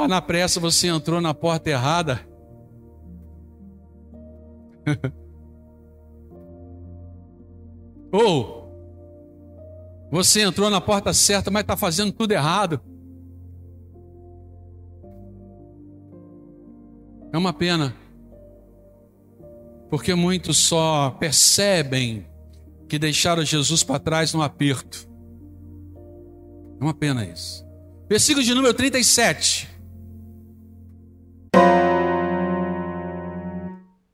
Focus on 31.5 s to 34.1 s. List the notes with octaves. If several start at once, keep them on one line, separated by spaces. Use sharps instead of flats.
F2 F#3 C5 C#5 F5 B5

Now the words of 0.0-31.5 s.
oh, na pressa você entrou na porta errada. Ou você entrou na porta certa, mas está fazendo tudo errado. É uma pena, porque muitos só percebem que deixaram Jesus para trás no aperto. É uma pena isso. Versículo de número 37.